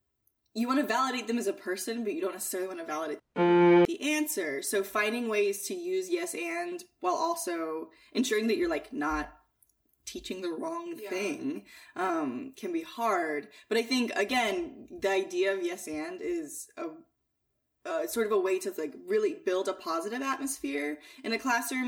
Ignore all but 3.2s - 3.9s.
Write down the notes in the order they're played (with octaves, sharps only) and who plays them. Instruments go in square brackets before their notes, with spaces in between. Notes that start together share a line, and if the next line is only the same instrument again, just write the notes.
[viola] F3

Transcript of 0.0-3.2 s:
you want to validate them as a person, but you don't necessarily want to validate